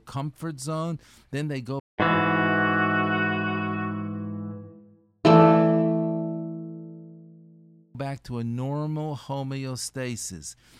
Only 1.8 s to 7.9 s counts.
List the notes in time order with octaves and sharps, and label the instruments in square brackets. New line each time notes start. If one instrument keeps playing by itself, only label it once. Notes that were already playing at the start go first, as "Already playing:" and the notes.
[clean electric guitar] G#2 E3 [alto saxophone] F#4
[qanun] E3 A3 D5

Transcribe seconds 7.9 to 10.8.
back to a normal homeostasis.